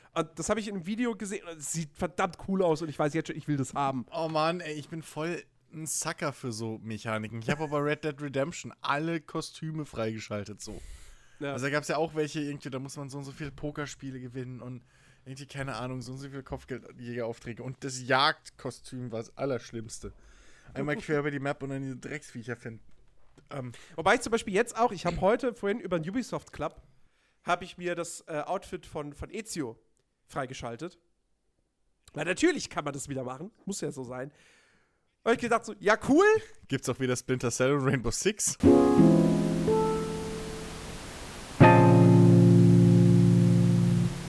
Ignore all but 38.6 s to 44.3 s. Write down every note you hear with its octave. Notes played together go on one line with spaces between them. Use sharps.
B3 C#4 F4 G#4
E3 G#3 C4 E4
A4
A#2 C#3 F3 C4 D#5 A5